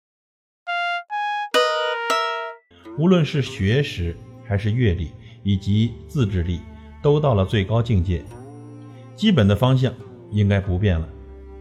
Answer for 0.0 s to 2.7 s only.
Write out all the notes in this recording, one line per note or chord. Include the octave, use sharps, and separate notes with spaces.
F5
G#5
A#4 B4 D#5
E5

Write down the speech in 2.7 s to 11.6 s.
无论是学识还是阅历以及自制力，都到了最高境界。基本的方向应该不变了。